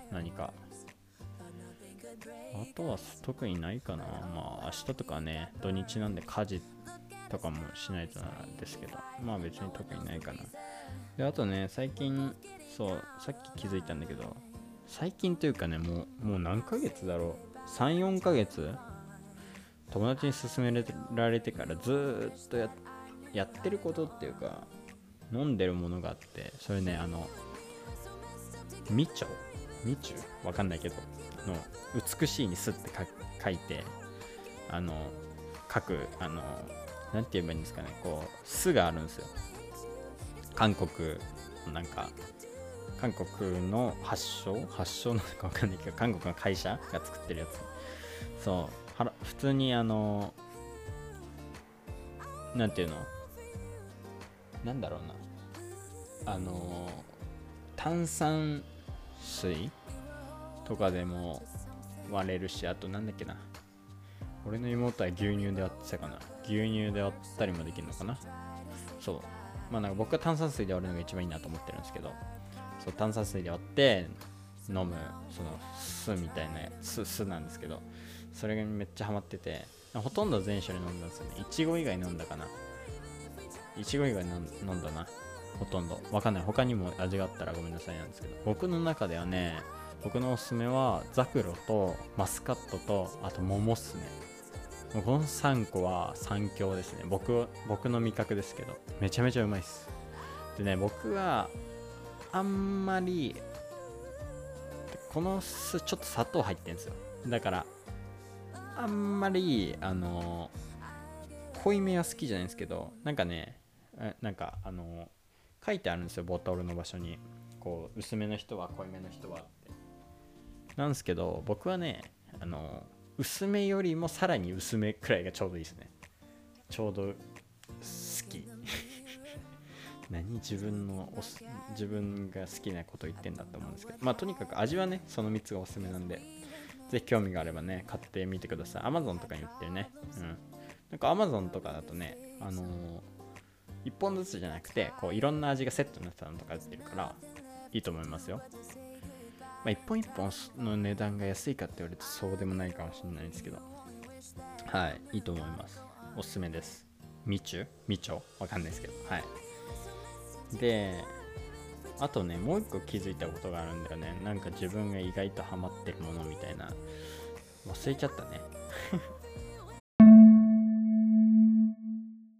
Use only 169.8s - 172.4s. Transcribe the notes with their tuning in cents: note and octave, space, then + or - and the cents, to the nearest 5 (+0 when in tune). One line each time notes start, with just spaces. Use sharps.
A3 +0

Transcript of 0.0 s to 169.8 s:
何か。あとは特にないかな。まあ明日とかね土日なんで家事とかもしないとなんですけど。まあ別に特にないかな。であとね最近そうさっき気づいたんだけど最近というかねもうもう何ヶ月だろう。34ヶ月？友達に勧められてからずっとややってることっていうか飲んでるものがあってそれねあのみちょみちゅわかんないけど。の美しいにすって書いてあの書くあのなんて言えばいいんですかね。こう巣があるんですよ。韓国なんか韓国の発祥？発祥なのかわかんないけど韓国の会社が作ってるやつ。そう。はら普通にあのなんていうの？なんだろうな。あの炭酸水とかでも割れるしあとなんだっけな。俺の妹は牛乳で割ってたかな。牛乳で割ったりもできるのかな。そう。まあなんか僕は炭酸水で割るのが一番いいなと思ってるんですけど。そう炭酸水で割って飲むその酢みたいな酢酢なんですけど。それがめっちゃハマってて。ほとんど全種類飲んだんですよね。いちご以外飲んだかな。いちご以外飲んだな。ほとんど。わかんない。他にも味があったらごめんなさいなんですけど。僕の中ではね僕のおすすめはザクロとマスカットとあと桃っすね。この3個は最強ですね。僕僕の味覚ですけど。めちゃめちゃうまいっす。でね僕はあんまりこの酢ちょっと砂糖入ってんですよ。だからあんまりあの濃いめは好きじゃないんですけどなんかねなんかあの書いてあるんですよボトルの場所に。こう薄めの人は濃いめの人はって。なんですけど僕はねあの薄めよりもさらに薄めくらいがちょうどいいですね。ちょうど好き。何自分のおす自分が好きなこと言ってんだと思うんですけど。まあとにかく味はねその3つがおすすめなんで。ぜひ興味があればね買ってみてください。Amazon とかに売ってるね。うん。なんか Amazon とかだとねあのー、1本ずつじゃなくてこういろんな味がセットになったのとか売ってるから いいと思いますよ。まあ、1本1本の値段が安いかって言われるとそうでもないかもしれないですけど。はいいいと思います。おすすめです。みちゅみちょわかんないですけど。はい。であとねもう一個気づいたことがあるんだよね。なんか自分が意外とハマってるものみたいな。忘れちゃったね。